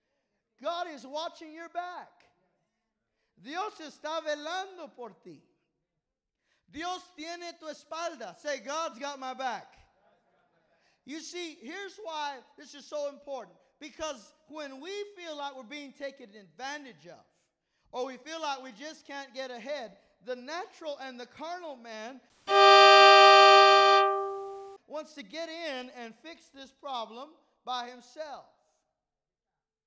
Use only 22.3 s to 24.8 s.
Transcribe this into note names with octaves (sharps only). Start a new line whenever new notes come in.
G4 D#5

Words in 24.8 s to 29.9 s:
wants to get in and fix this problem by himself.